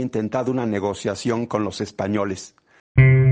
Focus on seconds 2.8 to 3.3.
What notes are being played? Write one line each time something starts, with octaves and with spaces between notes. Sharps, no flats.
C3